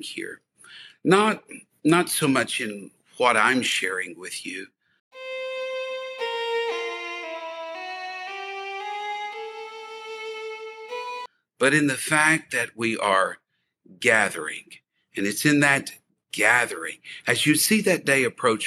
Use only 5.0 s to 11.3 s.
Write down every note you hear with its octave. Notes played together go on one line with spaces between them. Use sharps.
C5
A#4
F4
E4
F#4
G4
G#4
A4
B4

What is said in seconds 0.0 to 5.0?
here. Not not so much in what I'm sharing with you,